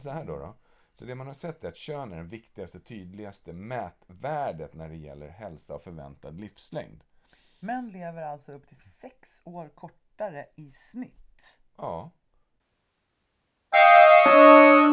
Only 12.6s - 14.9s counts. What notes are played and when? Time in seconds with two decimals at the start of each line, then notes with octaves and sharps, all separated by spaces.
13.74 D#5 F5 G5 C#6 E6
14.26 D4 C#5